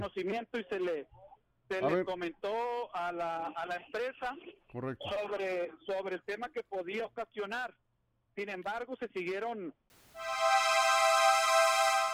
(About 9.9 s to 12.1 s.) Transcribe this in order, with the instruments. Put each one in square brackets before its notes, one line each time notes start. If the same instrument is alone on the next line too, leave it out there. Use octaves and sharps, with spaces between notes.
[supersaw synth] E5 G5 C6 D#6 E6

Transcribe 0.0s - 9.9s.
conocimiento y se le, se le comentó a la, a la empresa sobre, sobre el tema que podía ocasionar. Sin embargo, se siguieron